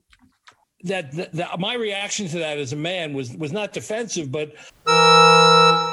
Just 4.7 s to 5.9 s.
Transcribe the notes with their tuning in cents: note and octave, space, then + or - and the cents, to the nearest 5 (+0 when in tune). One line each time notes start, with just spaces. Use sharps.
E3 +15 A#4 +0 E6 +0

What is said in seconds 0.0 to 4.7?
that, that, that, my reaction to that as a man was was not defensive, but